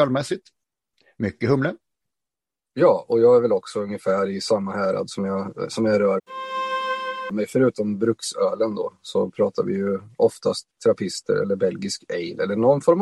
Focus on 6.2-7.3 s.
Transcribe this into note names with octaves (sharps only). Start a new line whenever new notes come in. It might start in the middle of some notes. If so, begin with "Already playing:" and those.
C5 C6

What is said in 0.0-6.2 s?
ölmässigt. Mycket humle. Ja, och jag är väl också ungefär i samma härad som jag, som jag rör